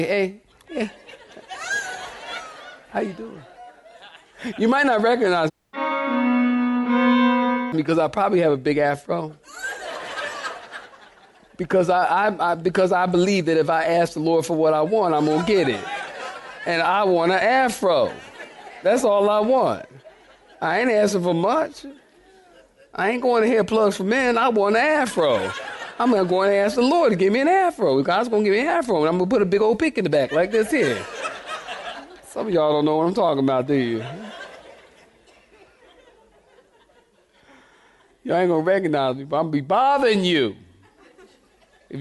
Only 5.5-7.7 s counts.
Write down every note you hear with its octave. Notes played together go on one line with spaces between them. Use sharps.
C#4 D#4
B3
B3 C5